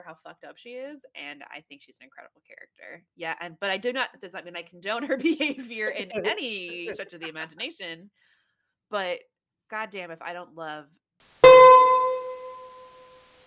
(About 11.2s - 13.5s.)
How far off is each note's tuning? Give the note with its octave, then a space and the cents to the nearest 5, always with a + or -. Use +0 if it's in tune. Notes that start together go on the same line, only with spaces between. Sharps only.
C5 -45